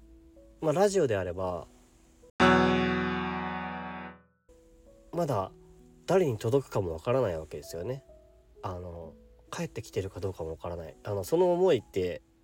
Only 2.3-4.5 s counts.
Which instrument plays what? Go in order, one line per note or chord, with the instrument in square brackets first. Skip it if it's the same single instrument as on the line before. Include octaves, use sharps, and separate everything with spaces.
[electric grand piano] E2 B2 F#3 C#5 E6 F#6